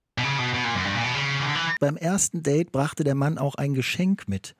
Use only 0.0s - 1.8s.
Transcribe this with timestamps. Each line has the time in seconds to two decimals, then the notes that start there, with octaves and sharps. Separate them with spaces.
0.18 B2
0.24 C#3
0.39 B2
0.54 B2
0.64 A#2
0.75 F#2
0.85 G2
0.95 A#2
1.04 B2
1.14 C#3
1.40 E3
1.46 D3
1.55 E3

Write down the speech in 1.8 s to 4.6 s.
Beim ersten Date brachte der Mann auch ein Geschenk mit.